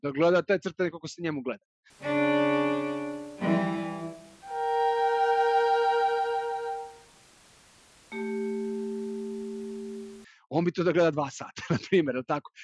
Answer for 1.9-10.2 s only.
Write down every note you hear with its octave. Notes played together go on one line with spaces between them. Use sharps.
C#3 D4
E3 G3
A#4 G5
A3 G4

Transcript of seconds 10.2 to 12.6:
On bi to da gleda dva sata, na primjer, tako?